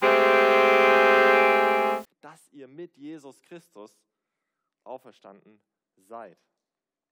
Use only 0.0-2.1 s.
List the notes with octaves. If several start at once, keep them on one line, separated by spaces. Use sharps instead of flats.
G#3 A3 C4 G4 G#4